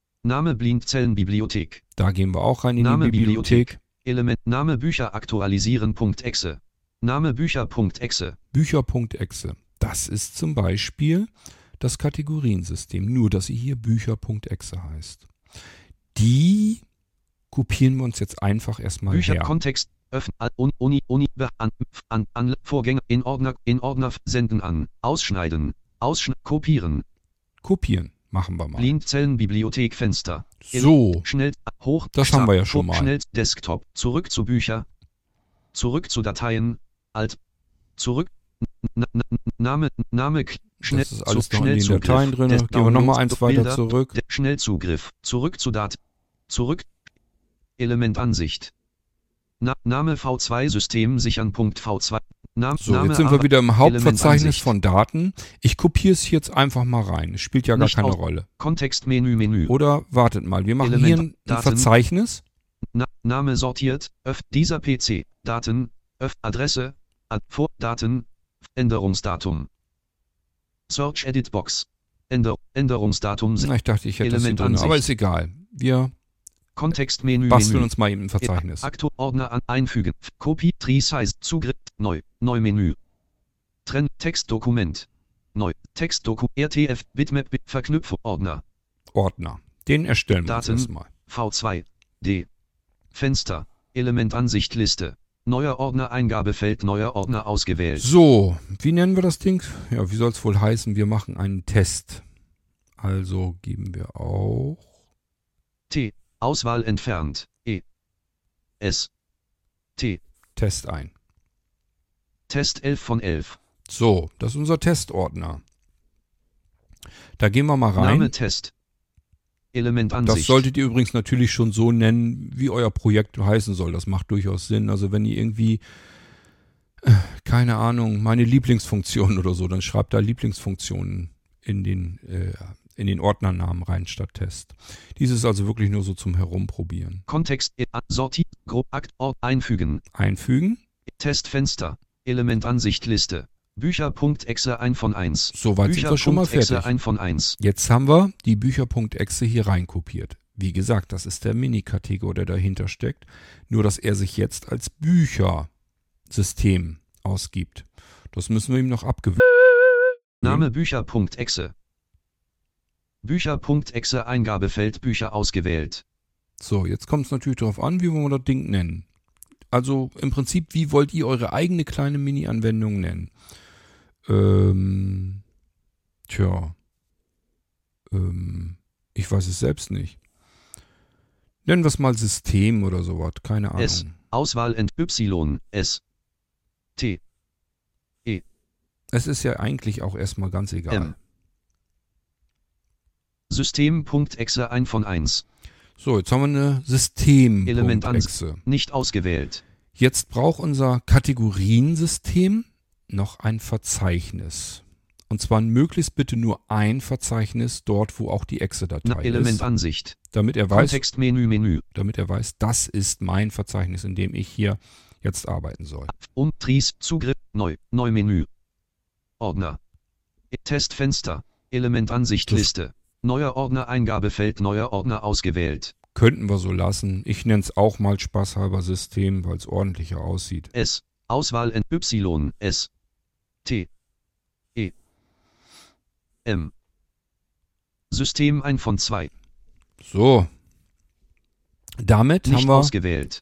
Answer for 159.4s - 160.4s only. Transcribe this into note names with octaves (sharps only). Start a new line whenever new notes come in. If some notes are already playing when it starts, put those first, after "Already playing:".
Already playing: B4